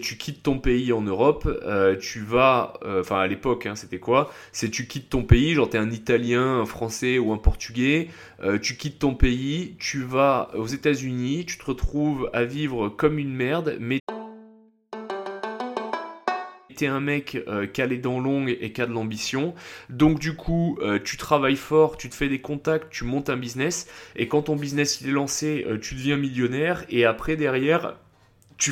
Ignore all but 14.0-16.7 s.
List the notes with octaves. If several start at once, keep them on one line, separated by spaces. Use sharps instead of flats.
A3
A3
G3
G3
A3
B3
A3
E4
F#4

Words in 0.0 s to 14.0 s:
tu quittes ton pays en Europe, euh, tu vas... euh, Enfin, à l'époque, hein, c'était quoi? C'est tu quittes ton pays, genre t'es un Italien, un Français ou un Portugais, euh, tu quittes ton pays, tu vas aux États-Unis, tu te retrouves à vivre comme une merde, mais